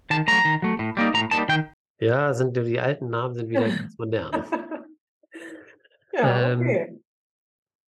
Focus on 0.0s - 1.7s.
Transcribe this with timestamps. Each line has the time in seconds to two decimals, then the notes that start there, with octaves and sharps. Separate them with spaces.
0.10 D#3 A5
0.28 F#3 A3 A#5
0.45 D#3
0.62 F#3 A3
0.79 A2
0.97 G3 A#3 D#4
1.14 A2 A#5
1.31 G3 A#3 D#4 A5
1.49 D#3 G5